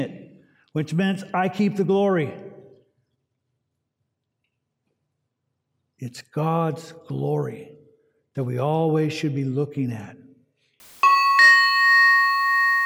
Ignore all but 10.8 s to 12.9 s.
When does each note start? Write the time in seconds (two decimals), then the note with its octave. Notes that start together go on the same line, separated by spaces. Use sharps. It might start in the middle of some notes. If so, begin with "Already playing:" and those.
11.03 C#6
11.39 A#6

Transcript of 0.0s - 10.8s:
it, which means I keep the glory. It's God's glory that we always should be looking at.